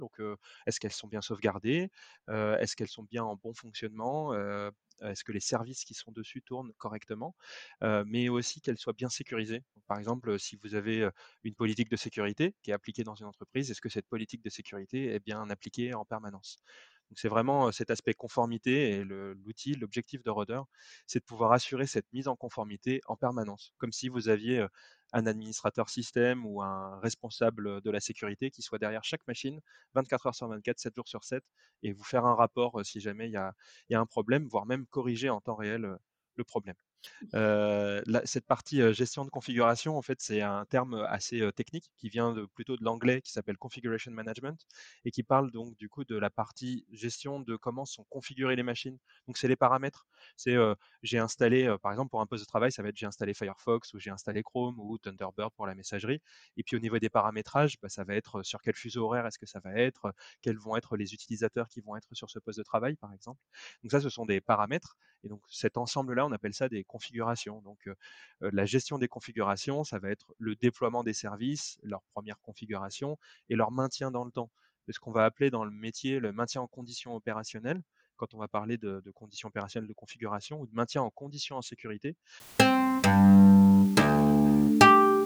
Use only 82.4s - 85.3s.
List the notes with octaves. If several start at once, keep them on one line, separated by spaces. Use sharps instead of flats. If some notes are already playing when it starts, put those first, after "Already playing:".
C4
G2
D2
G4